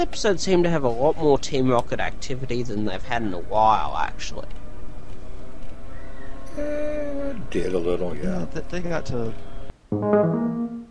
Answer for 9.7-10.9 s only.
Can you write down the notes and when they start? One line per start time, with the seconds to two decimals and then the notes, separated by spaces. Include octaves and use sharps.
9.92 G#2
10.02 G#3
10.13 G#3
10.23 E3
10.34 A#3